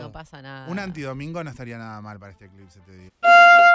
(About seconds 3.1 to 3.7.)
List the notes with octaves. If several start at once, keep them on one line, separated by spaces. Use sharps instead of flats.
F5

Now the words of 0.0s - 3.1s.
No pasa nada. Un antidomingo no estaría nada mal para este eclipse, te digo.